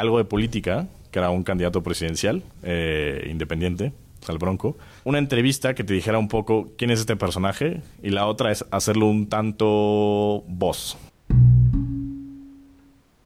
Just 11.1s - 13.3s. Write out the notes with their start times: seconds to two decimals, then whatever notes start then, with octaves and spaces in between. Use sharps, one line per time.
11.30 B1
11.73 C#4